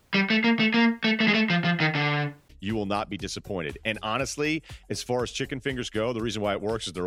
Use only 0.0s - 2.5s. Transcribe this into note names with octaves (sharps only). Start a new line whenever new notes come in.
G3
A3
A#3
A3
A#3
A3
A3
G#3
A3
F3
F3
D#3
D3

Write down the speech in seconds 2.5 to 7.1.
You will not be disappointed. And honestly, as far as chicken fingers go, the reason why it works is they're